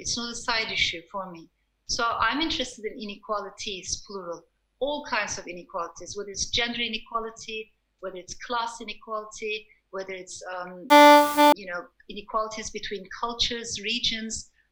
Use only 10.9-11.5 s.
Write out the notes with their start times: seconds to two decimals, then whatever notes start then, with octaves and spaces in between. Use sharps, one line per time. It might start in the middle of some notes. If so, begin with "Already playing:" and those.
Already playing: D4
11.37 D4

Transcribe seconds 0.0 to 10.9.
It's not a side issue for me. So I'm interested in inequalities, plural, all kinds of inequalities, whether it's gender inequality, whether it's class inequality, whether it's um,